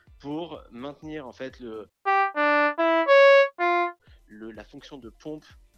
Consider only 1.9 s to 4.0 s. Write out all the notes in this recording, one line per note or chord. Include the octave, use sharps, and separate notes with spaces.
G4
D4
E4
C#5
F4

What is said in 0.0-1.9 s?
pour maintenir en fait